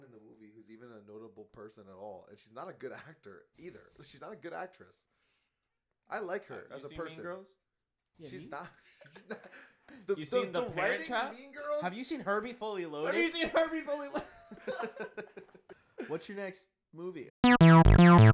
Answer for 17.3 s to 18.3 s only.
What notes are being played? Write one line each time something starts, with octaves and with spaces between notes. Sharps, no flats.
B3
E3
G#1
F3
A2